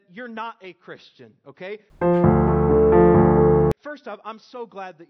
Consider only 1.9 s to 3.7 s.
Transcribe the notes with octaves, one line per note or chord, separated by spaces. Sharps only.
F3 C5
D2
A3
D3
F3
D2
A3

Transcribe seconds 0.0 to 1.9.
you're not a Christian, okay?